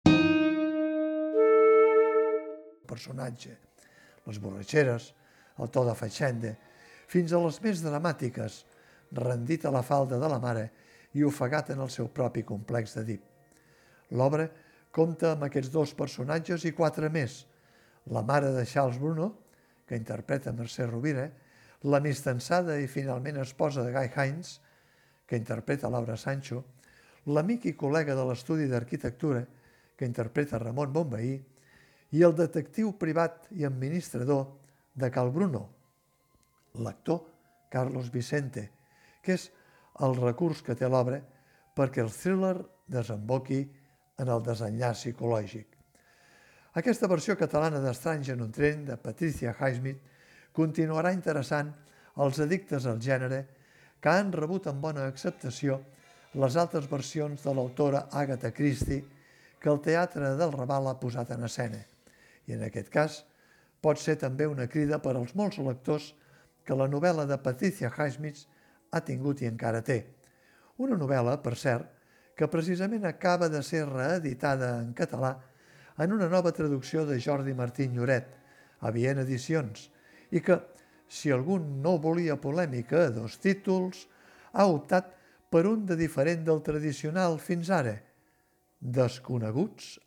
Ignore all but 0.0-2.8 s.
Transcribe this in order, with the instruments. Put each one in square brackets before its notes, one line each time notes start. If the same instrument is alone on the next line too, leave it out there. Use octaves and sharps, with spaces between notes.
[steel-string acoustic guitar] D#4
[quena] A4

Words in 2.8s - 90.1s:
personatge, les borratxeres, el to de fatxenda, fins a les més dramàtiques, rendit a la falda de la mare i ofegat en el seu propi complex d'Edip. L'obra compta amb aquests dos personatges i quatre més, la mare de Charles Bruno, que interpreta Mercè Rovira, l'amistensada i finalment esposa de Guy Hines, que interpreta Laura Sancho, l'amic i col·lega de l'estudi d'arquitectura que interpreta Ramon Bonveí i el detectiu privat i administrador de Cal Bruno, l'actor Carlos Vicente, que és el recurs que té l'obra perquè el thriller desemboqui en el desenllaç psicològic. Aquesta versió catalana d'Estranys en un tren, de Patricia Highsmith, continuarà interessant els addictes al gènere que han rebut amb bona acceptació les altres versions de l'autora Agatha Christie que el Teatre del Raval ha posat en escena. I en aquest cas pot ser també una crida per als molts lectors que la novel·la de Patricia Highsmith ha tingut i encara té. Una novel·la, per cert, que precisament acaba de ser reeditada en català en una nova traducció de Jordi Martín Lloret, a Viena Edicions, i que, si algun no volia polèmica a dos títols, ha optat per un de diferent del tradicional fins ara, Desconeguts